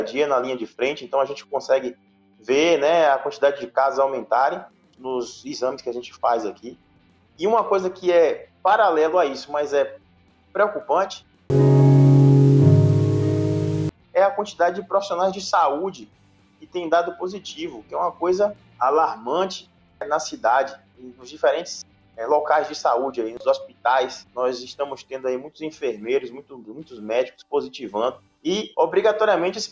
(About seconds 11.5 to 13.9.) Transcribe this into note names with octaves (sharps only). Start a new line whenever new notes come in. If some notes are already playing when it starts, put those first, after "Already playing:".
Already playing: F#1 F#2 C#3 B3 C#4 F#4 G#4
D#4
C#4
G#1 G#2 D#3
D#4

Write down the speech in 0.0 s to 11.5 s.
dia, na linha de frente, então a gente consegue ver né, a quantidade de casos aumentarem nos exames que a gente faz aqui. E uma coisa que é paralelo a isso, mas é preocupante,